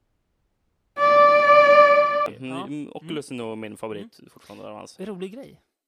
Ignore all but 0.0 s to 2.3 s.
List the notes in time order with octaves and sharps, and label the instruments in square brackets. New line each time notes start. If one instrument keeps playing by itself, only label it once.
[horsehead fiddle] D5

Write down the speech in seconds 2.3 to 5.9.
Okej, ja. Mm, Oculus är nog min favorit fortfarande av hans. En rolig grej.